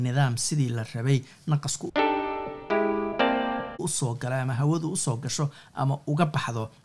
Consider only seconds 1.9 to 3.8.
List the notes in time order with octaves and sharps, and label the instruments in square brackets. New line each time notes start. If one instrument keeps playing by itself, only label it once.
[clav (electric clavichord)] D4 D#4 G4 A4
G#3 E4 G4
A#3 C4 D5 A5